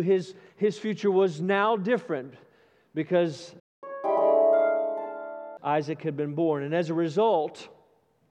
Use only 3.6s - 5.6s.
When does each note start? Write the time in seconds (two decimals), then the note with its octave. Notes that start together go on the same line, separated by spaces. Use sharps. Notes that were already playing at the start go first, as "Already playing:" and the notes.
3.83 C#5
4.04 G3 G#3 E4 G5
4.17 G#3 A3 D4
4.53 F5
4.97 A5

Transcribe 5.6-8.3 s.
Isaac had been born. And as a result,